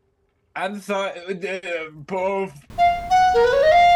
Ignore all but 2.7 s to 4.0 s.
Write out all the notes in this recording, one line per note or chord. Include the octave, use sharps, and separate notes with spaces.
F5
F#5
A#4
B4
C#5
D#5
F5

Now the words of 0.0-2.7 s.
I'm sorry, uh, both.